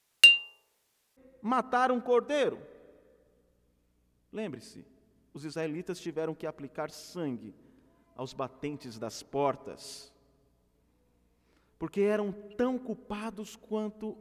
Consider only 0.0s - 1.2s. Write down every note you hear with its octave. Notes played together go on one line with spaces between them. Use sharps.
F7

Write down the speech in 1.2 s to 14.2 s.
matar um cordeiro? Lembre-se, os israelitas tiveram que aplicar sangue aos batentes das portas, porque eram tão culpados quanto